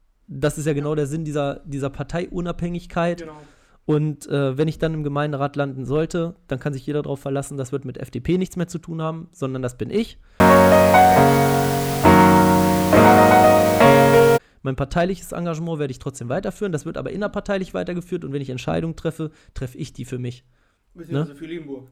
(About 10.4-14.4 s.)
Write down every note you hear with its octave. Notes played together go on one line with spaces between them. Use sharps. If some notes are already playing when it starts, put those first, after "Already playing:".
Already playing: F#2 F#3 A#3 D#5
C#5
D#5
F#5
C#3 A#3
F#2 D#3 F#3 A#3
G#2 F#3 A#3 D#5
F#5
D#5
F#5
D#5
C#3 A#3 C#5
A#4